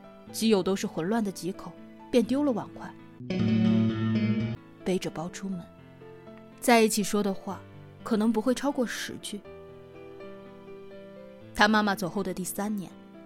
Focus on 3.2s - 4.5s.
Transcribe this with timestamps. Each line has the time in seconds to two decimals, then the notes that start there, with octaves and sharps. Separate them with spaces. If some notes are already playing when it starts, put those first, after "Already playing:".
Already playing: B2
3.30 F#3
3.39 A2
3.48 F#3
3.64 A2
3.89 A2
4.14 A#2 G#3
4.40 A#2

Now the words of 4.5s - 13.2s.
背着包出门。在一起说的话，可能不会超过十句。他妈妈走后的第三年。